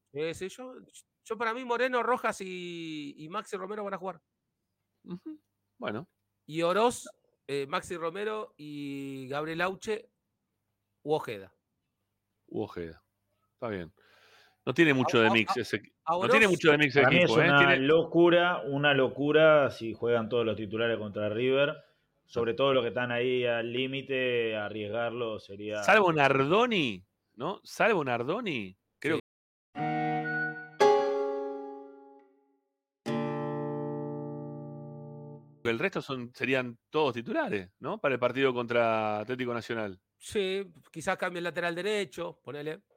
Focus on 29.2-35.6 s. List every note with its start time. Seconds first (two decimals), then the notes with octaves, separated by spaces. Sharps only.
29.75 D#3 A#3 F#5
30.23 F#6
30.80 C#4 G4 G#4 C#5
33.06 A#2 D3